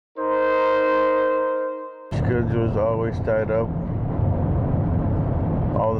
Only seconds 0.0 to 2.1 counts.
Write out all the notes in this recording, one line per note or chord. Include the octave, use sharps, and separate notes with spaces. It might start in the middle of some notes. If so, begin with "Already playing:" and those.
D#4 A#4 C5